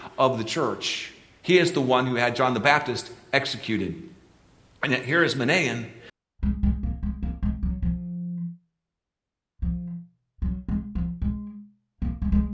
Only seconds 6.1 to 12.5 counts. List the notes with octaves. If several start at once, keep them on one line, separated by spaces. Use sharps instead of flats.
G#3
G#3
A#3
G#3
A#3
G#3
F#3
F3
F3
F#3
G#3
F3
G#3
A#3
G#3
G#3